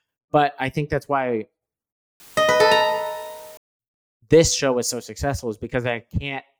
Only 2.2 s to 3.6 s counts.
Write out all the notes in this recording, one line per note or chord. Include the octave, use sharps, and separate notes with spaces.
D#5
B4
A4
A#5